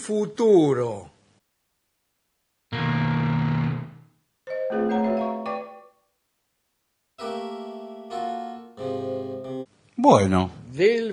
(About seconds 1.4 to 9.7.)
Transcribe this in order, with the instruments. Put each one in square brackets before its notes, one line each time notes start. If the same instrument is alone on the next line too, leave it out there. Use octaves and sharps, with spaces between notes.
[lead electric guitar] B2 D#3 [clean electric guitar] A#3
[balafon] C5 D#5
A3 C4 F4 G#4 B4 F5
A3 C#5 F#5 A#5
F#4 B4 C#5 E5
F5 A#5 C#6
B4 D5 G5 C#6 D6
[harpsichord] A3 A#3 G4 A#4 B4 E5
A#3 F4 F#4 A4
G#2 C3 F3
C3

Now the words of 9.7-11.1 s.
Bueno, del